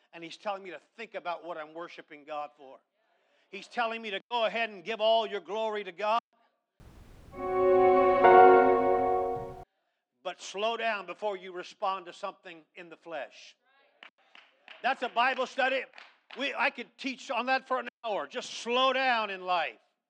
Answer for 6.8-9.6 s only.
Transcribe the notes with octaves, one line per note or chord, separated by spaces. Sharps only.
C4 F#4 C#5
A#4 F5 F#5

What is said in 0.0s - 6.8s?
and he's telling me to think about what I'm worshiping God for. He's telling me to go ahead and give all your glory to God,